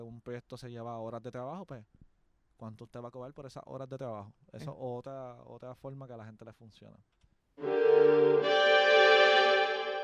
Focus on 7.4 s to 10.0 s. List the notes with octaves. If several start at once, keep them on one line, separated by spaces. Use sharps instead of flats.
D3 G4 A#4
G4 A4 C5 D5 G5 G#5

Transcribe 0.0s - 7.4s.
un proyecto se lleva horas de trabajo, pues ¿cuánto usted va a cobrar por esas horas de trabajo? Eso es Eh. otra, otra forma que a la gente le funciona.